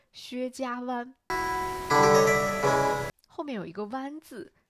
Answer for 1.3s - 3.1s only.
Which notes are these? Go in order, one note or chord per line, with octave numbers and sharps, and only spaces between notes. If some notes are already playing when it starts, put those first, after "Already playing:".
Already playing: E4 F#4
D3 G3 D4 E4
G4 A4
C#5 D#5
D5 E5
C#3 E3 G#3